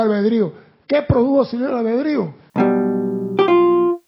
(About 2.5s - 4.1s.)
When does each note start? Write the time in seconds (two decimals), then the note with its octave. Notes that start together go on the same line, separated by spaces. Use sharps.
2.56 B1 B2 G3
3.39 G4
3.48 F4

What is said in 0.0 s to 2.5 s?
albedrío. ¿Qué produjo su libre albedrío?